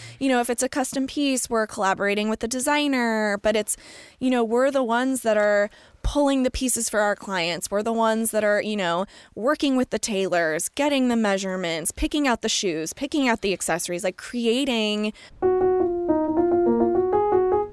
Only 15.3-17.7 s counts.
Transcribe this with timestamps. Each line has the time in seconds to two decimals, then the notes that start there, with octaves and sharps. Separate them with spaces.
15.42 F#4
15.61 F#4
15.80 F4
16.08 D#4
16.27 D#4
16.37 F4
16.51 F4
16.66 A#3
16.80 F4
16.95 F#4
17.13 G#4
17.32 F#4
17.52 G#4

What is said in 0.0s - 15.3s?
you know, if it's a custom piece, we're collaborating with the designer, but it's, you know, we're the ones that are pulling the pieces for our clients. We're the ones that are, you know, working with the tailors, getting the measurements, picking out the shoes, picking out the accessories, like creating